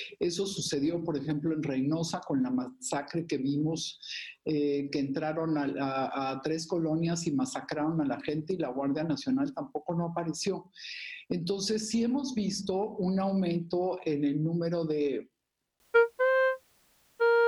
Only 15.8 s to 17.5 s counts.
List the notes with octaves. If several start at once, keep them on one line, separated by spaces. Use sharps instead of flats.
A#4
C5
A#4